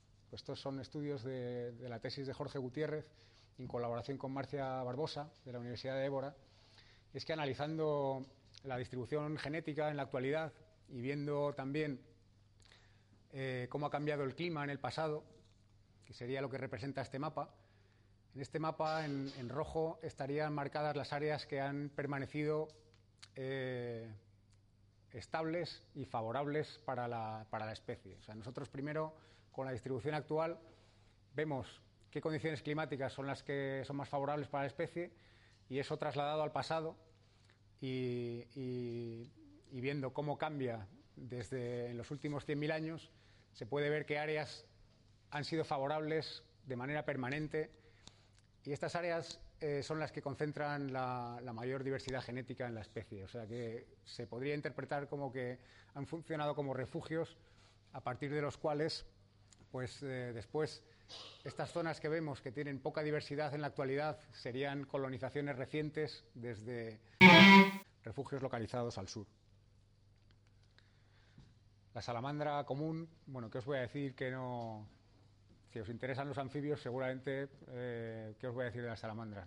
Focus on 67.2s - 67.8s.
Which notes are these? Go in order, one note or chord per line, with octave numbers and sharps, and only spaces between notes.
F#3
F3
E4
G3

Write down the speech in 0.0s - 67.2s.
Pues estos son estudios de, de, la tesis de Jorge Gutiérrez en colaboración con Marcia Barbosa de la Universidad de Évora, es que analizando la distribución genética en la actualidad y viendo también eh, cómo ha cambiado el clima en el pasado, que sería lo que representa este mapa, en este mapa en, rojo estarían marcadas las áreas que han permanecido eh, estables y favorables para la, para la especie. O sea, nosotros primero, con la distribución actual, vemos qué condiciones climáticas son las que son más favorables para la especie y eso trasladado al pasado y, viendo cómo cambia desde los últimos 100.000 años, se puede ver qué áreas han sido favorables de manera permanente y estas áreas eh, son las que concentran la, mayor diversidad genética en la especie. O sea que se podría interpretar como que han funcionado como refugios a partir de los cuales, pues eh, después, estas zonas que vemos que tienen poca diversidad en la actualidad serían colonizaciones recientes desde